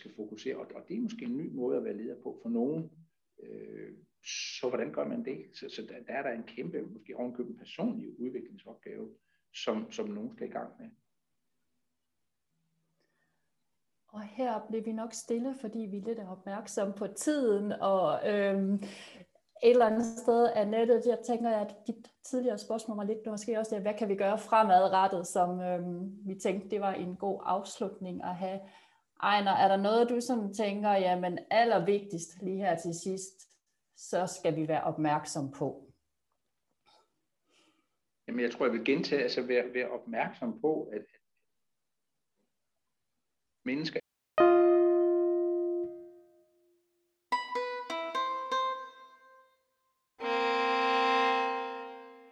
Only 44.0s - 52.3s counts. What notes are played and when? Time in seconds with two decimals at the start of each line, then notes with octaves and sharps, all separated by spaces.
44.38 F4 D#5
47.32 B5
47.55 B4
47.90 E4
48.15 C5
48.51 C5
50.21 A#3 C4